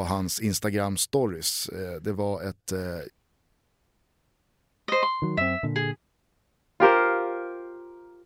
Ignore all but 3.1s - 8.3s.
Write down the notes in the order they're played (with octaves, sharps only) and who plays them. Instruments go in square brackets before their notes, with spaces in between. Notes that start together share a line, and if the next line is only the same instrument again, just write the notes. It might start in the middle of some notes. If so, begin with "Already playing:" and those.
[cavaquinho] C5 D#5
C6
[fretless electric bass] D#3 F#3
[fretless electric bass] F#2 C4 [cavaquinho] E5
[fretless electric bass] A#2 D3
[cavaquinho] G#4
[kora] F4 G4 A#4 C5